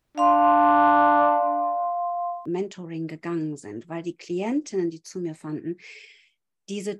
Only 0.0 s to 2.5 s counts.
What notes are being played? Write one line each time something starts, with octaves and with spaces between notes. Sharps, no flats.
D4 F5 C6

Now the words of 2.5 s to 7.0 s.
Mentoring gegangen sind, weil die Klientinnen, die zu mir fanden, diese